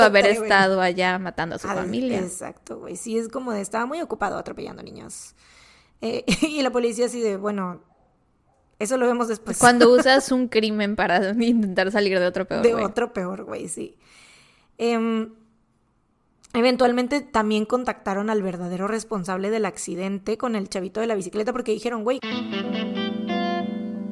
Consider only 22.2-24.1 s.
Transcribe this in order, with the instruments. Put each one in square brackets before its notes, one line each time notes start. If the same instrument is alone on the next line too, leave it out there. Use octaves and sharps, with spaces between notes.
[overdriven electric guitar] A3
[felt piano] A2 [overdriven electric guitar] B3
[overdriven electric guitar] G3
[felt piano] G3 B3
[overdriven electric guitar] A3
[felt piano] A2 [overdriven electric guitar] G4
[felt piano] G3 B3 [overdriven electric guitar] F4
[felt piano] A2
G3